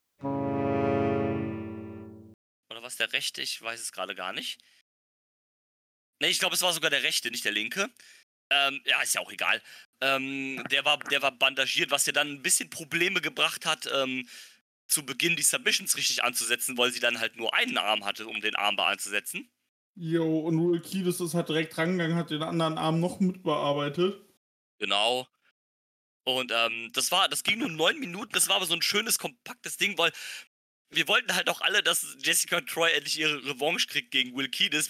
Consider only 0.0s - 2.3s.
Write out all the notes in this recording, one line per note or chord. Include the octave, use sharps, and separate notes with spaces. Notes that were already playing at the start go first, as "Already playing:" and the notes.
F#2 A2 C#3 G3